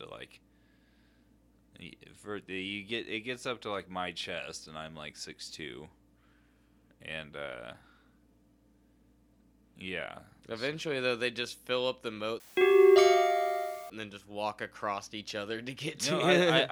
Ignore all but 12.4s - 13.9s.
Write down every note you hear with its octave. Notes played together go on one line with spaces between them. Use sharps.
F#4 G4
D#5 F5 D6 C#7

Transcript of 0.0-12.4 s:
to like for the you get it gets up to like my chest and I'm like six two, and uh yeah. Eventually, though, they just fill up the moat